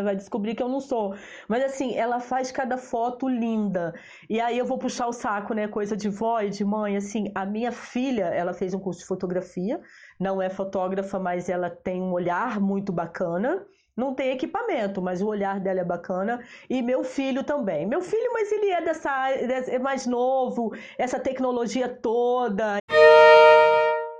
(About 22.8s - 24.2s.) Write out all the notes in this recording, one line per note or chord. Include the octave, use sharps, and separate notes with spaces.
A#4 D#5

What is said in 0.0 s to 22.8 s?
Vai descobrir que eu não sou. Mas assim, ela faz cada foto linda. E aí eu vou puxar o saco, né? Coisa de vó e de mãe. Assim, a minha filha, ela fez um curso de fotografia. Não é fotógrafa, mas ela tem um olhar muito bacana. Não tem equipamento, mas o olhar dela é bacana. E meu filho também. Meu filho, mas ele é dessa é mais novo, essa tecnologia toda.